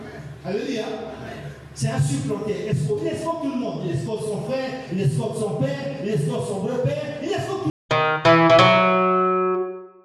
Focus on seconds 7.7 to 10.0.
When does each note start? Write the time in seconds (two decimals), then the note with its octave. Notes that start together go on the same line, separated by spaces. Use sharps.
7.91 D#3
8.25 E3
8.50 E3
8.59 F#3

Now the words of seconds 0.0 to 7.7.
Alléluia. C'est un supplanté. Escroc. Il escroque tout le monde. Il escroque son frère, il escroque son père, il escroque son beau-père, il escroque tout